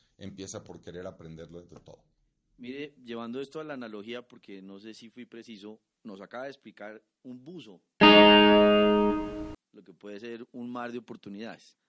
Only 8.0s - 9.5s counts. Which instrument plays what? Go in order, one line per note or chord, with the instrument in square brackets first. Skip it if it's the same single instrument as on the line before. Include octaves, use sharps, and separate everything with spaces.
[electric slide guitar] G#3 D#4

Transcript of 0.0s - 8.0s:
empieza por querer aprenderlo de todo. Mire, llevando esto a la analogía, porque no sé si fui preciso, nos acaba de explicar un buzo,